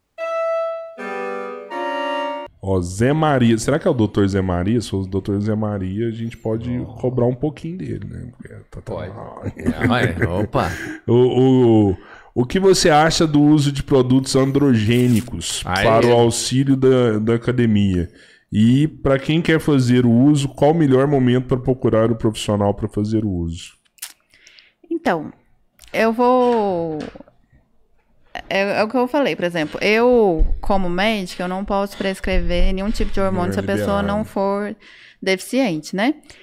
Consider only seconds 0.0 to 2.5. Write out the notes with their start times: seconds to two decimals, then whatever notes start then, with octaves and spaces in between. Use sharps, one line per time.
0.19 E5
0.98 G3 B3 G#4
1.70 C#4 D4 F4 A#5